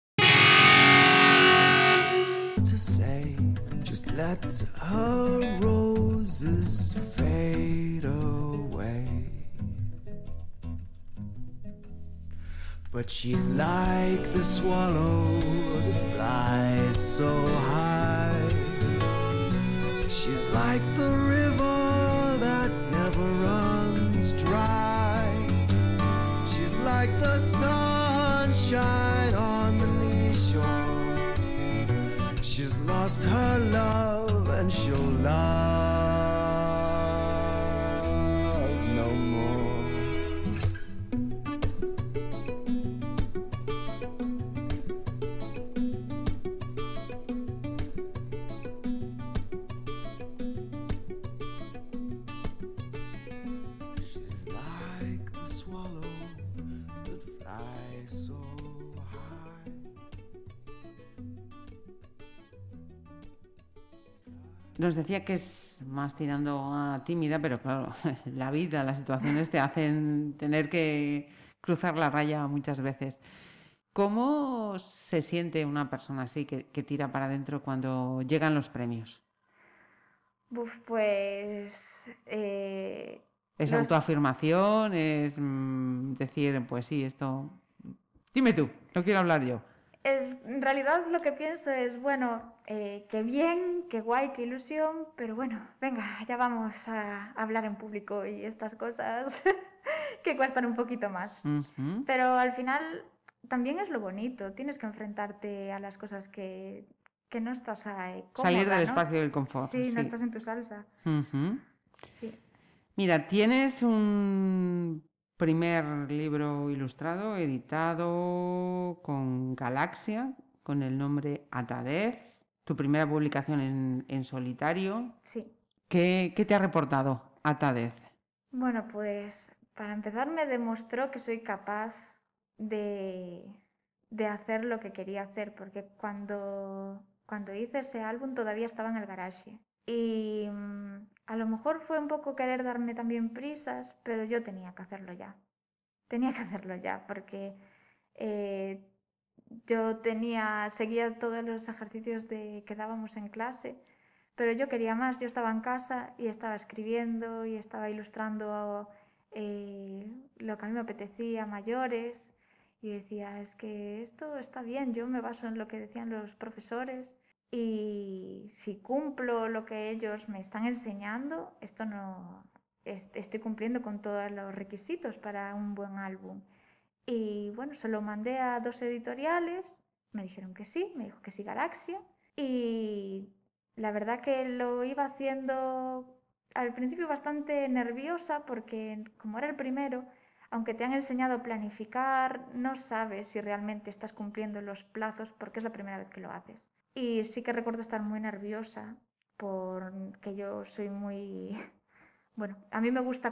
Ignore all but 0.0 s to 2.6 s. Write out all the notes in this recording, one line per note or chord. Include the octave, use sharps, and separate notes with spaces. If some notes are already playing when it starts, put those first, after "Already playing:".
F#4 G#4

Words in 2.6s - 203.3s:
to say. Just let her roses fade away. But she's like the swallow that flies so high. She's like the river that runs dry. She's like the sunshine on the lee shore. She's lost her love and she'll love Nos decía que es más tirando a tímida, pero claro, la vida, las situaciones te hacen tener que cruzar la raya muchas veces. ¿Cómo se siente una persona así que, que tira para adentro cuando llegan los premios? Pues... eh, ¿Es los- autoafirmación? ¿Es mm, decir, pues sí, esto... Dime tú, no quiero hablar yo. Es, en realidad lo que pienso es, bueno, eh, qué bien, qué guay, qué ilusión, pero bueno, venga, ya vamos a hablar en público y estas cosas que cuestan un poquito más. Pero al final también es lo bonito, tienes que enfrentarte a las cosas que, que no estás ahí. Salir cómoda, del ¿no? espacio del confort. Sí, sí. no estás en tu salsa. Sí. Mira, tienes un primer libro ilustrado editado con Galaxia, con el nombre Atadez, tu primera publicación en, en solitario. Sí. ¿Qué, qué te ha reportado Atadez? Bueno, pues para empezar me demostró que soy capaz de, de hacer lo que quería hacer, porque cuando, cuando hice ese álbum todavía estaba en el garage. Y mm, a lo mejor fue un poco querer darme también prisas, pero yo tenía que hacerlo ya. Tenía que hacerlo ya, porque eh, yo tenía, seguía todos los ejercicios de, que dábamos en clase, pero yo quería más. Yo estaba en casa y estaba escribiendo y estaba ilustrando eh, lo que a mí me apetecía, mayores, y decía, es que esto está bien, yo me baso en lo que decían los profesores y si cumplo lo que ellos me están enseñando, esto no, es- estoy cumpliendo con todos los requisitos para un buen álbum. Y bueno, se lo mandé a dos editoriales, me dijeron que sí, me dijo que sí Galaxia. Y la verdad que lo iba haciendo al principio bastante nerviosa porque como era el primero, aunque te han enseñado a planificar, no sabes si realmente estás cumpliendo los plazos porque es la primera vez que lo haces. Y sí que recuerdo estar muy nerviosa porque yo soy muy... Bueno, a mí me gusta